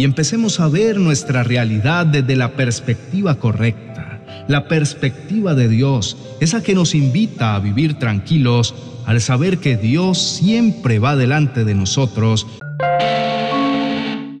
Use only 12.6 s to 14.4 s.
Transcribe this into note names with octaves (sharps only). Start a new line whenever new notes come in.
D3
C5 F5
D#2 A3
C#4 C#6